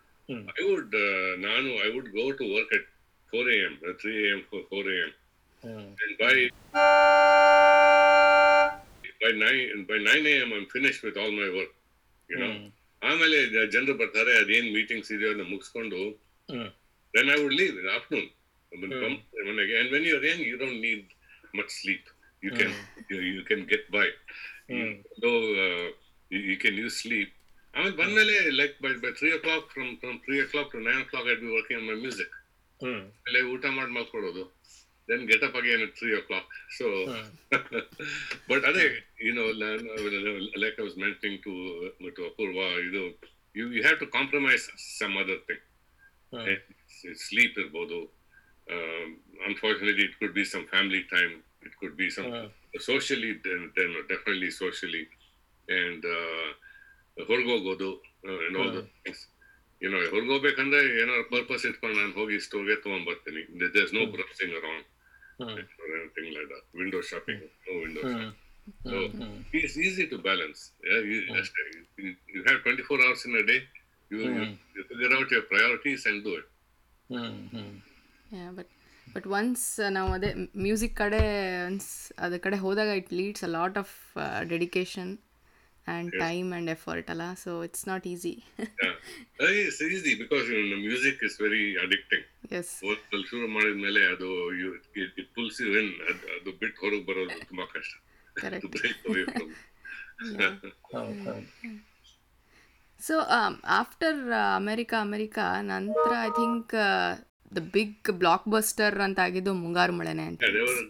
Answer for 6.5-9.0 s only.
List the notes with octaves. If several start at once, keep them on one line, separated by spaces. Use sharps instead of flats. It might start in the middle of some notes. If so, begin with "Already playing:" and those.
D4 G5 F6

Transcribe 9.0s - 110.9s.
by nine by 9 a.m. I'm finished with all my work. You know. ಆಮೇಲೆ ಜನರು ಬರ್ತಾರೆ ಅದೇನ್ meetings ಇದೆಯೋ ಅದನ್ನ ಮುಗಿಸ್ಕೊಂಡು then I would leave in the afternoon. When come, when I, and when you're young, you don't need much sleep. You can you, you can get by. You, though uh, you, you can use sleep. I mean, one mm. like by, by three o'clock, from, from three o'clock to nine o'clock, I'd be working on my music. ಆಮೇಲೆ ಊಟ ಮಾಡಿ ಮಲ್ಕೊಡೋದು then get up again at three o'clock so but ಅದೇ you know like I was mentioning to to Apoorva ಇದು you you have to compromise some other thing sleep ಇರ್ಬೋದು unfortunately it could be some family time it could be some socially definitely socially and ಹೊರಗೋಗೋದು and all the things ಏನೋ ಹೊರಗೋಗ್ಬೇಕಂದ್ರೆ ಏನಾದ್ರು purpose ಇಟ್ಕೊಂಡು ನಾನು ಹೋಗಿ ಸ್ಟೋರ್ಗೆ ತಗೊಂಡ್ಬರ್ತೀನಿ there's no browsing around thing like that window shopping no window shopping So it's easy to balance. Yeah, you, ಅಷ್ಟೇ. you, you have 24 hours in a day. You, you, you figure out your priorities and do it. But but once ನಾವು ಅದೇ music ಕಡೆ once ಅದ್ರ ಕಡೆ ಹೋದಾಗ it leads a lot of dedication and time and effort ಅಲ್ಲ so it's not easy Yeah. Uh, It's easy because you know, music is very addicting. ಶುರು ಮಾಡಿದ್ಮೇಲೆ ಅದು ಇಟ್ ಪುಲ್ಸ್ ಯು ಇನ್ ಅದು ಬಿಟ್ಟು ಹೊರಗೆ ಬರೋದು ತುಂಬಾ ಕಷ್ಟ. ಸೊ ಆಫ್ಟರ್ ಅಮೆರಿಕಾ ಅಮೆರಿಕಾ ನಂತರ I think the big block buster ಅಂತ ಆಗಿದ್ದು ಮುಂಗಾರು ಮಳೆನೆ ಅಂತ.